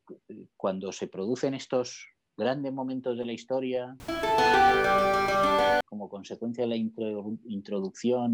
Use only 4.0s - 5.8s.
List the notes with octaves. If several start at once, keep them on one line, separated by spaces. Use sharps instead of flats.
E4
A4
B3
G4
G3
G3
G4
G3
G3
D4
B3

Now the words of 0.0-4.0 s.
cuando se producen estos grandes momentos de la historia,